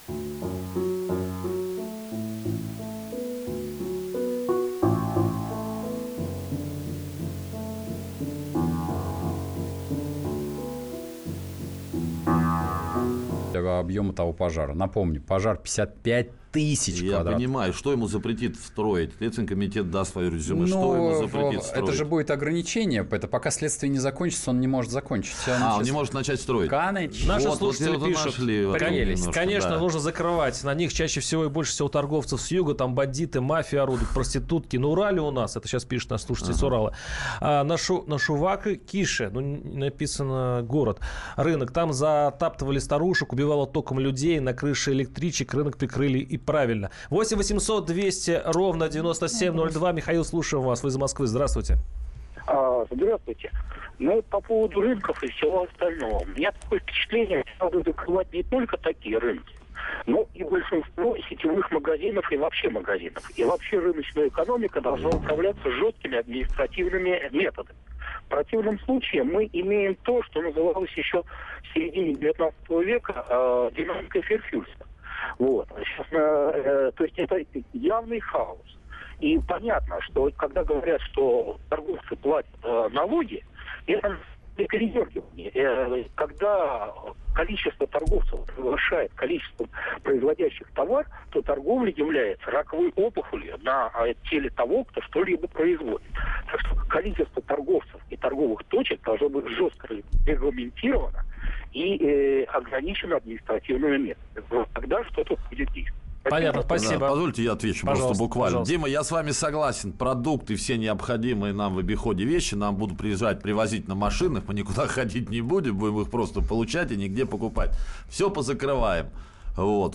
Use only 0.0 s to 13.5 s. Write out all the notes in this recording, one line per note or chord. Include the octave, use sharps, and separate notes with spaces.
D2
F#2
F#3
F#2
F#3
A3
A2
A1
A3
B3
D2
F#3
B3
F#4
A1
A1
A3
B3
F#1
D3
F#1
F#1
A3
F#1
D3
E2
F#1
F#1
F#1
D3
D2
B3
E4
F#1
F#1
E2
E2
F#1
B2
F#1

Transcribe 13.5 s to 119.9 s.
объему того пожара. Напомню, пожар 55 тысяч Я квадратов. понимаю, что ему запретит строить? Следственный комитет даст свое резюме, Но что ему запретит строить? Это же будет ограничение, это пока следствие не закончится, он не может закончить. Он а, сейчас... он не может начать строить? Конечно. Наши вот, слушатели вот пишут, нашли немножко, конечно, да. нужно закрывать. На них чаще всего и больше всего торговцев с юга, там бандиты, мафия орудуют, проститутки. На Урале у нас, это сейчас пишет наш слушатель ага. с Урала, а, на, шу, на Шувака Кише, ну, написано город, рынок, там затаптывали старушек, убивало током людей, на крыше электричек рынок прикрыли и правильно. 8 800 200 ровно 9702. Михаил, слушаем вас. Вы из Москвы. Здравствуйте. А, здравствуйте. Ну, по поводу рынков и всего остального. У меня такое впечатление, что надо закрывать не только такие рынки, но и большинство сетевых магазинов и вообще магазинов. И вообще рыночная экономика должна управляться жесткими административными методами. В противном случае мы имеем то, что называлось еще в середине 19 века э, динамикой Ферфюльса. Вот. Сейчас, э, э, то есть это явный хаос. И понятно, что когда говорят, что торговцы платят э, налоги, это передергивание. Э, когда количество торговцев превышает количество производящих товар, то торговля является раковой опухолью на э, теле того, кто что-либо производит. Так что количество торговцев и торговых точек должно быть жестко регламентировано и э, ограничено административными методами. Тогда что-то будет действовать. Понятно, спасибо. Да, позвольте я отвечу пожалуйста, просто буквально. Пожалуйста. Дима, я с вами согласен. Продукты, все необходимые нам в обиходе вещи нам будут приезжать, привозить на машинах. Мы никуда ходить не будем, будем их просто получать и нигде покупать. Все позакрываем. Вот,